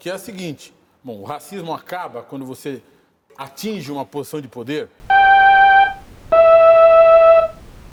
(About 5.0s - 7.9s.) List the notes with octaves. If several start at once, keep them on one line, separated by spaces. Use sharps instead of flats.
G5
E5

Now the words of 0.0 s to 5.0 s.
que é a seguinte: bom, o racismo acaba quando você atinge uma posição de poder?